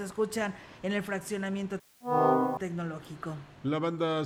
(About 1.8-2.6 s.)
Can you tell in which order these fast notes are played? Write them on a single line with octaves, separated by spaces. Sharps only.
B3 D#3 C3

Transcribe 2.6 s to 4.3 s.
tecnológico. La Banda